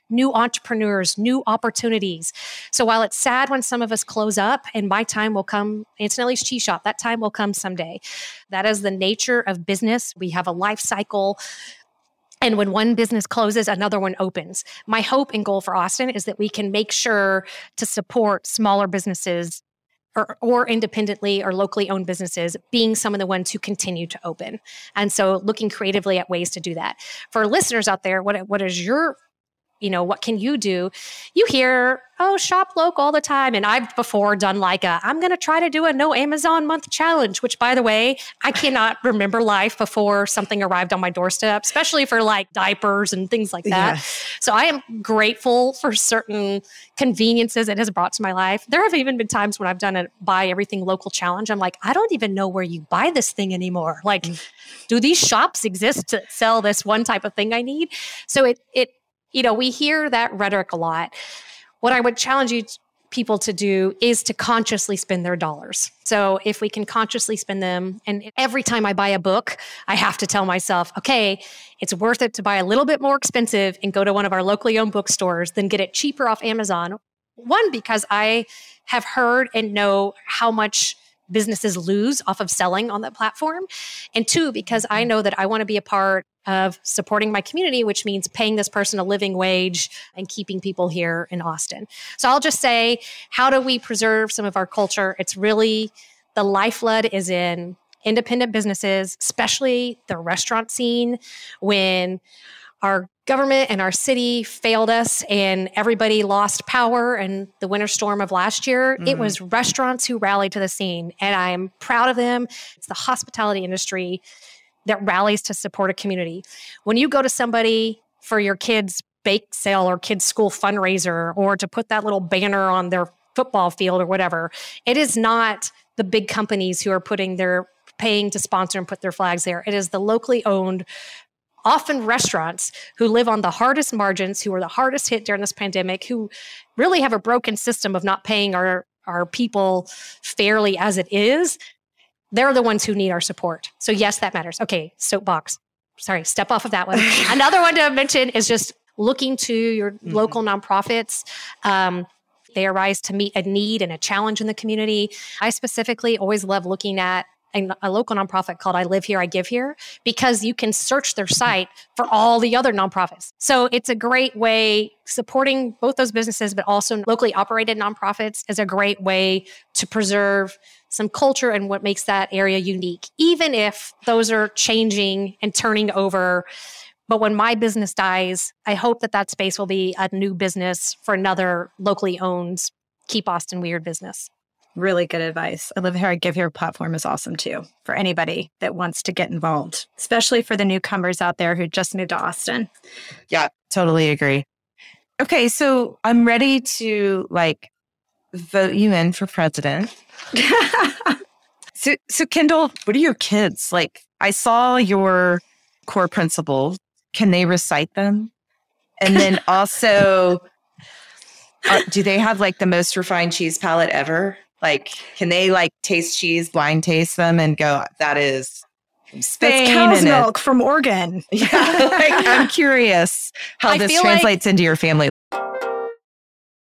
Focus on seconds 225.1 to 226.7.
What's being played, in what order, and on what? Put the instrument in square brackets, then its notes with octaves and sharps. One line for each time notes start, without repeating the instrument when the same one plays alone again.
[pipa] C3 G3 A#3
[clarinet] C5
[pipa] C3 G3 A#3 [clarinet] A#4